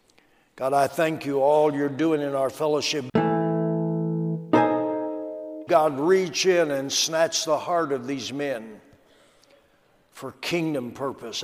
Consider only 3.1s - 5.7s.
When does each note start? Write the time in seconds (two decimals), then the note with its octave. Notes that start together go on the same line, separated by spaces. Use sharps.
3.15 E3 A3
4.53 D#4 A4 C5 D5 D#5 G#5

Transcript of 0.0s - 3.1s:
God, I thank you all you're doing in our fellowship.